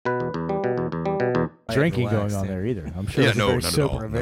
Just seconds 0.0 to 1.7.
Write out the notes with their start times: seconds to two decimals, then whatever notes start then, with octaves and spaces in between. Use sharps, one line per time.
0.05 B2 B4
0.20 E2
0.34 E2
0.49 G3
0.64 B2
0.78 E2
0.92 E2
1.06 G3
1.20 B2
1.35 E2